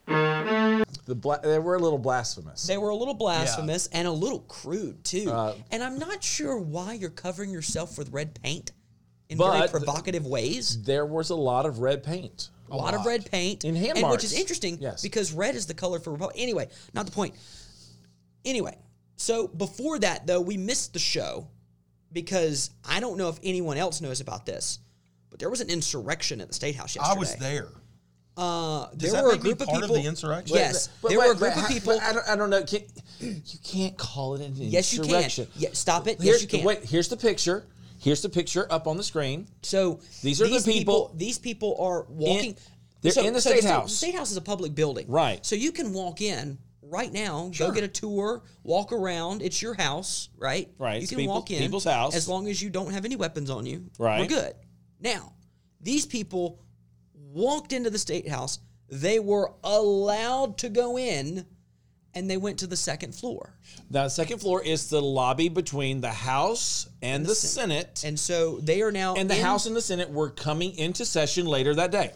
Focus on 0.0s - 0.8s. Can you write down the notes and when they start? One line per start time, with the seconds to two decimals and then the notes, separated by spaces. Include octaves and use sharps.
0.11 D#3
0.45 A3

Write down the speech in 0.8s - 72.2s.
The bla- they were a little blasphemous. they were a little blasphemous and a little crude too. Uh, and I'm not sure why you're covering yourself with red paint. In very But- provocative ways. There was a lot of red paint. A lot, of red paint, In hand and which is interesting Yes. because red is the color for Republic. Anyway, not the point. Anyway, so before that though, we missed the show because I don't know if anyone else knows about this, but there was an insurrection at the state house yesterday. I was there. Uh, Does there that were a make me group of people. of the insurrection? Yes, But there wait, were a but group of people. I don't, I don't know. Can, you can't call it an insurrection? Yes, you can. insurrection. Yeah, stop it. Yes, you can. Wait, here's the picture. Here's the picture up on the screen. So These are the people- These people are walking. they're so, in the so State sta- House. The state house is a public building, Right. So you can walk in right now, go get a tour, walk around. It's your house, right? Right, You can people- walk in people's house. as long as you don't have any weapons on you. Right. We're good. Now, these people walked into the state house. They were allowed to go in, and they went to the second floor. The second floor is the lobby between the House and, the, Senate. And so they are now And the in- House and the Senate were coming into session later that day.